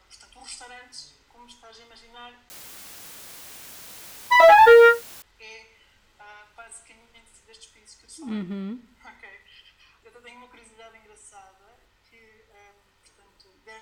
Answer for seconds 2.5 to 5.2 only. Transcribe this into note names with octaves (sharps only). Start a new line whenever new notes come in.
B5
E5
G#5
A5
A#4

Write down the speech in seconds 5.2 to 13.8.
é uh, basicamente destes países que eu sou. Uhum. Ok. Eu tenho uma curiosidade engraçada que, uh, portanto,